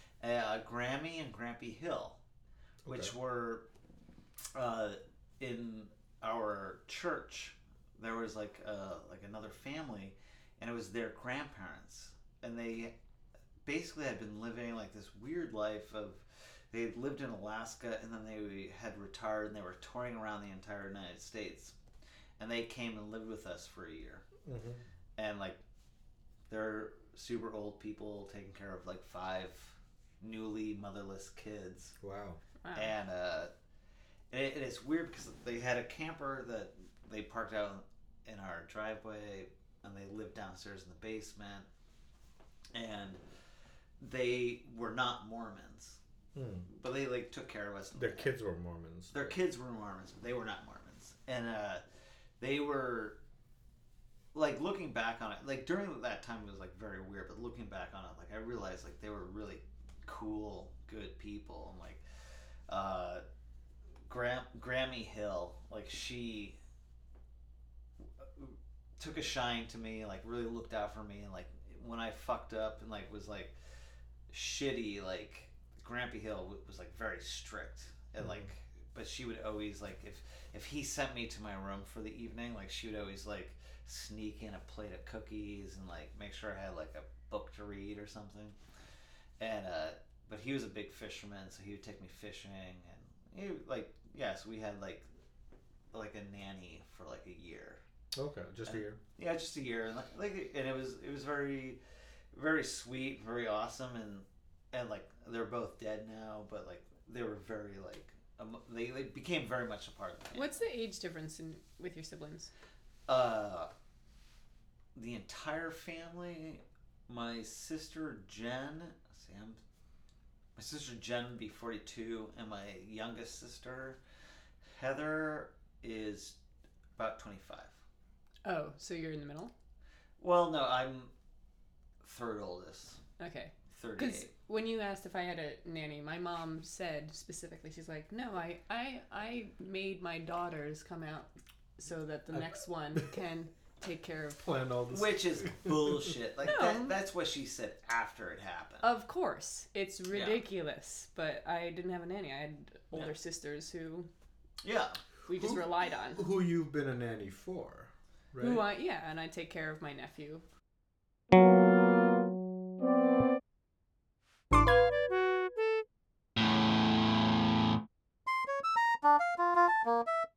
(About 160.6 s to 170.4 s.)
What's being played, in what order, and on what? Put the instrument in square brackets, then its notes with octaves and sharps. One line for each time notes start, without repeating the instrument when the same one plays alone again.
[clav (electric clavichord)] F#3 [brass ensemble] A#3 B3 F4
[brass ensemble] B3 C4 D5
[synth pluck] A1 C6 D6 [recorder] D4
[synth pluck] B4 G#6 [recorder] F5
[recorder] D5
F#4
A4
[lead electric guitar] E2 A2
[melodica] C6
C#5
E6
A#5
D4
F5
F4
F4
A5
A#3
E5